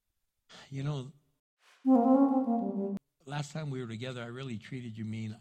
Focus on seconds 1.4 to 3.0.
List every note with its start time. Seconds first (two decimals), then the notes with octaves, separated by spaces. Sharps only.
1.85 C4
1.96 A#3
2.05 C4
2.15 C#4
2.30 C4
2.45 A#3
2.60 G3
2.75 G3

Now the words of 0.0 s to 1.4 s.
you know,